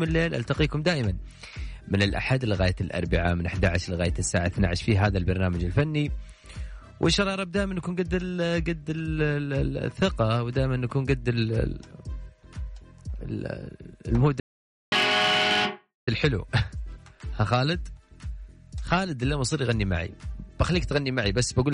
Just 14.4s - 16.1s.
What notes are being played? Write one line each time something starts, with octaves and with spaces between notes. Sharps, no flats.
G#3 F#4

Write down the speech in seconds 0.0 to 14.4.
الليل. ألتقيكم دائما. من الأحد لغاية الأربعاء من 11 لغاية الساعة 12 في هذا البرنامج الفني. وإن شاء الله رب دائما نكون قد ال قد ال ال- الثقة ودائما نكون قد ال- المود